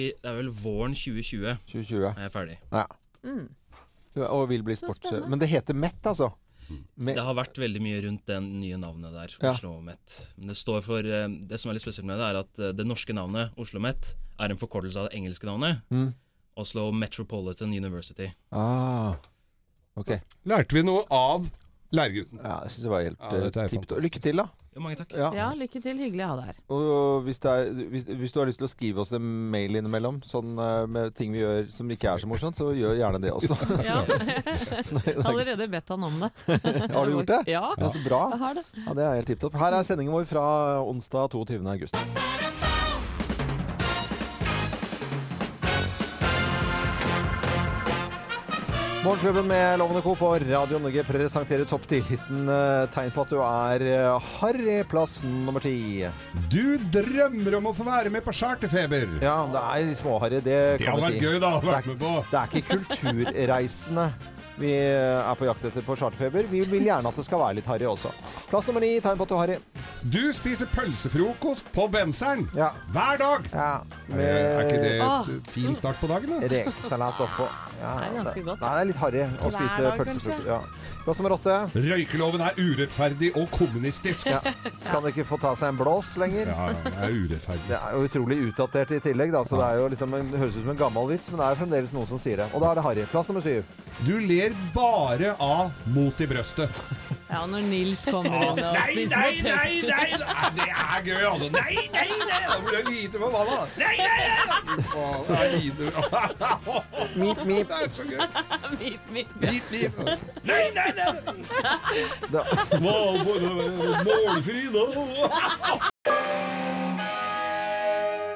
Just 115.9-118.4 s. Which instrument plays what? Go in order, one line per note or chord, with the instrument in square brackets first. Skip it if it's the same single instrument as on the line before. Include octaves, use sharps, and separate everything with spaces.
[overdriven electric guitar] F#3 C4 [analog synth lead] C5 [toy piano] D5 D6
[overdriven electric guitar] G#4 F#5 [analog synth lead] D#5